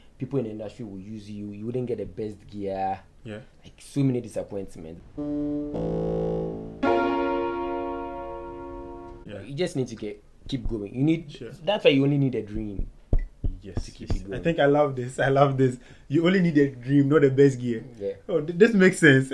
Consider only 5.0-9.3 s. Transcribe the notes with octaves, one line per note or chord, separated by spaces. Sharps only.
D3
A1
C#4 F4 A#4